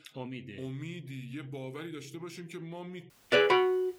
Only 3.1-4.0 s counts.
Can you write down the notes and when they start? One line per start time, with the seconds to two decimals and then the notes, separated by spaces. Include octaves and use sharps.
3.32 G#4 B4 D5
3.50 F#4 B5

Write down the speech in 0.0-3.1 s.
امیده. امیدی یه باوری داشته باشیم که ما می...